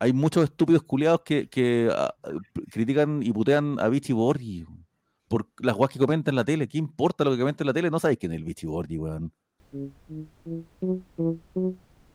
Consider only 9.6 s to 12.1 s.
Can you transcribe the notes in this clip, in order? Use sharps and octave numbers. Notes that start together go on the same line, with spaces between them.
C#3
D#3
E3
F#3
E3
F#3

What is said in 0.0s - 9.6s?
Hay muchos estúpidos culiados que, que ah, critican y putean a Vichy Borghi por las guas que comenta en la tele. ¿Qué importa lo que comenta en la tele? No sabéis quién es el Vichy Borghi, weón.